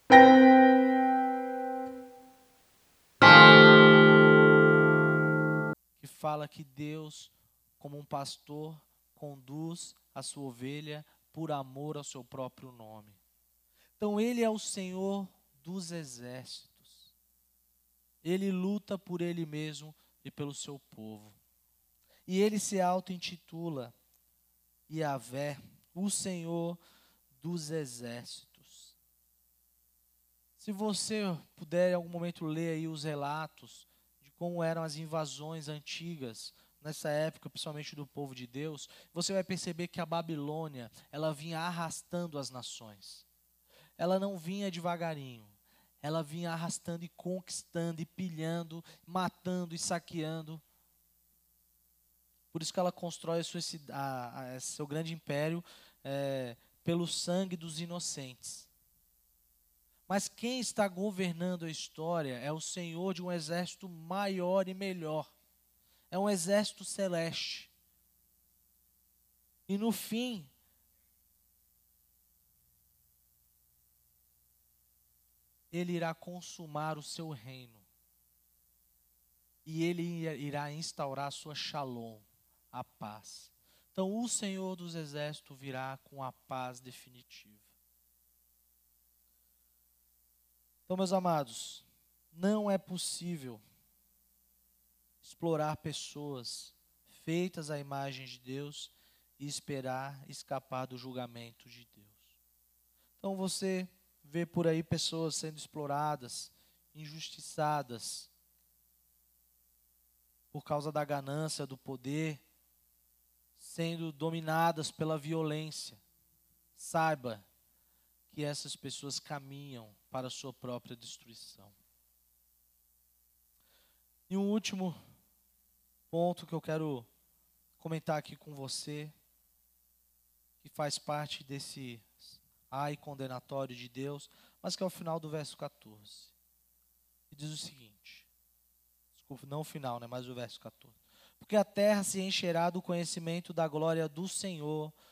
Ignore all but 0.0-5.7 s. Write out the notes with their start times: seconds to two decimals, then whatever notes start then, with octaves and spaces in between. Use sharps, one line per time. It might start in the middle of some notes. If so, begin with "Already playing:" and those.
0.10 C4 B4 G5 A#6
3.22 D#3 F3 A3 G4 G#5 F6 B6